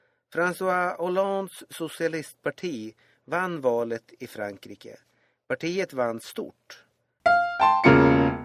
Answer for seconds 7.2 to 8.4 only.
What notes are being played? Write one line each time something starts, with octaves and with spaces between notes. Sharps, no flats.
F5
G5 A5 C6
E1 C#3 A#3 F4 C#7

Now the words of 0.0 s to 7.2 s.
François Hollandes socialistparti vann valet i Frankrike. Partiet vann stort.